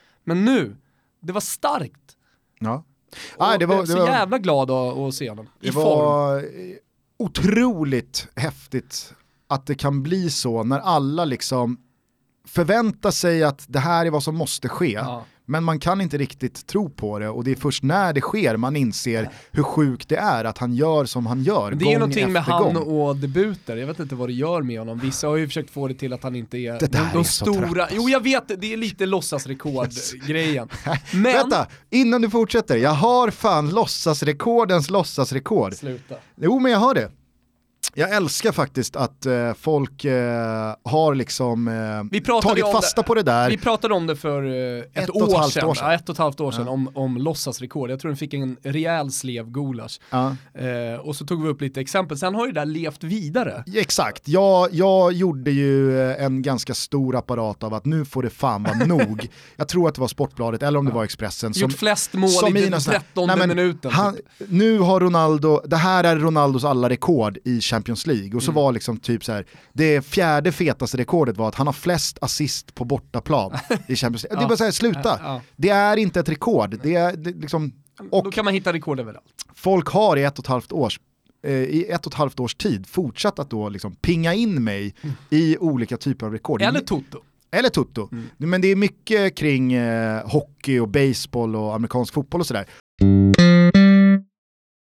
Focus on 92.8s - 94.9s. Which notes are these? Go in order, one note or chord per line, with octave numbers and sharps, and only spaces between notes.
G2
F3
G3